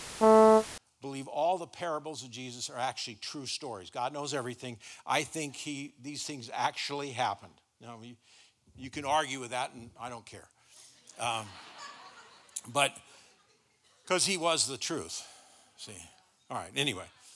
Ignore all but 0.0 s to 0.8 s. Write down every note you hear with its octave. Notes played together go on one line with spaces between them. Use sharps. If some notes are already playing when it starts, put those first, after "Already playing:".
A3